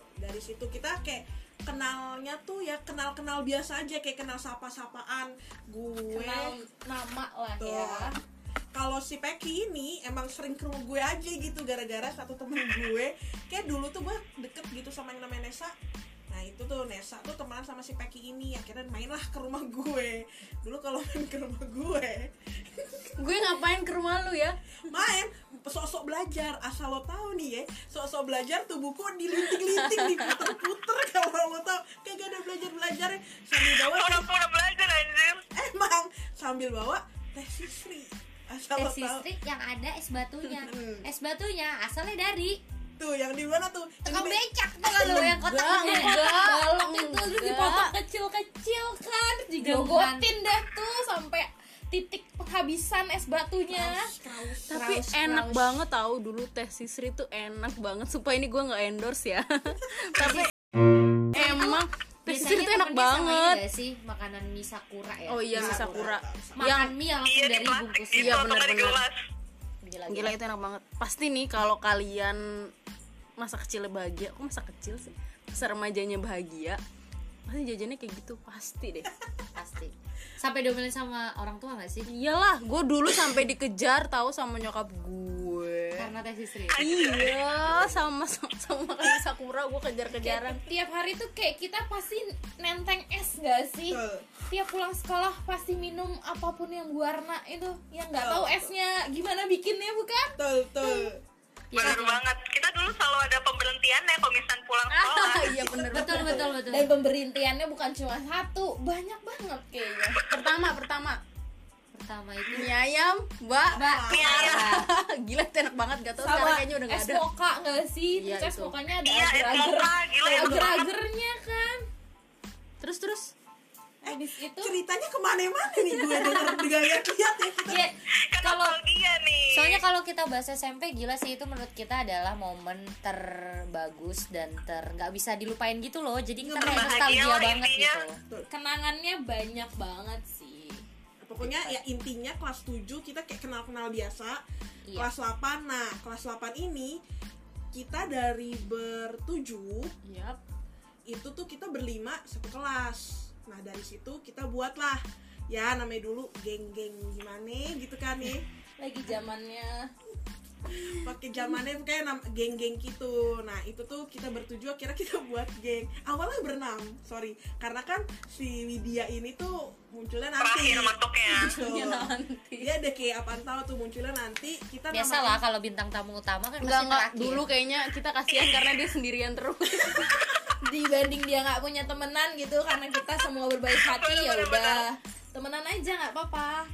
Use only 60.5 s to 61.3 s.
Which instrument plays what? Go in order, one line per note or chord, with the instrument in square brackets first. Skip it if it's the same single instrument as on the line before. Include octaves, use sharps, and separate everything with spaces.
[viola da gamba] A#2